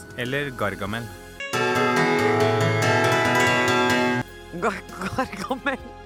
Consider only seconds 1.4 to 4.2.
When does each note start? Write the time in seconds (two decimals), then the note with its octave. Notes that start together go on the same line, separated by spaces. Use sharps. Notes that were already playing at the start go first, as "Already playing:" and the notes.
Already playing: C#5
1.53 B2 A4
1.75 B2 G#4
1.96 E3 F#4
2.19 A2
2.40 A2
2.61 E3
2.82 B2 A4
3.04 B2
3.12 B4
3.25 B2
3.35 B4 C#5
3.47 B2
3.68 B2
3.90 B2